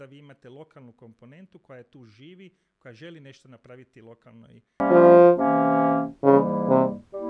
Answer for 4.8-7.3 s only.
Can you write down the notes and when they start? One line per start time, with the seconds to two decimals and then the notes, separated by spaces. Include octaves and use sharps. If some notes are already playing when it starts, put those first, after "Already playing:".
Already playing: C3 G3 A#3 C#4
4.91 F3
5.36 C3 E3 A#3 C#4
6.23 G#2 C#3 E3 G3 A#3 E4
6.69 C3
7.13 G3 A#3 E4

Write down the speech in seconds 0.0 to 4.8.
vi imate lokalnu komponentu koja tu živi, koja želi nešto napraviti lokalnoj